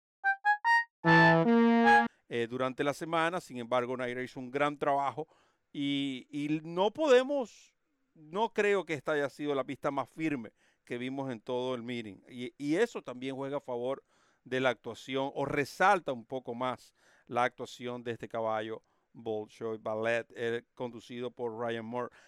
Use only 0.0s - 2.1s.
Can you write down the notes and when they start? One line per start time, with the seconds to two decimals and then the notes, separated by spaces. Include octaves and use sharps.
0.25 G5
0.46 G#5
0.66 A#5
1.06 E3 A5
1.45 A#3
1.85 G#5